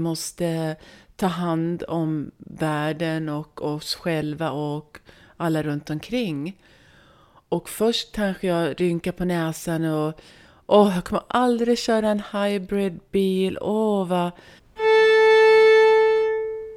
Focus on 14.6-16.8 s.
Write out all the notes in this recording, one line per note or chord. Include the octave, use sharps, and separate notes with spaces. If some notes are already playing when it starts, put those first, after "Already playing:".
A4 A5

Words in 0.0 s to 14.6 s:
måste ta hand om världen och oss själva och alla runt omkring. Och först kanske jag rynkar på näsan och åh, jag kommer aldrig köra en hybridbil, åh Åh, vad